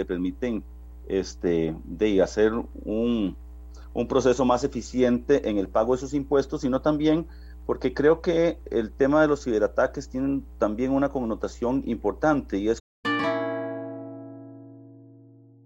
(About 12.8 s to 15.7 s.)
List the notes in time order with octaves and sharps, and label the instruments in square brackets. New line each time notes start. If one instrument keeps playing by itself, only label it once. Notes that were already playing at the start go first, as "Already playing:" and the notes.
[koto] A#2 D4 D5
C#4 E4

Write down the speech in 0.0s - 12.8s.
permiten este, de hacer un, un proceso más eficiente en el pago de sus impuestos, sino también porque creo que el tema de los ciberataques tiene también una connotación importante y es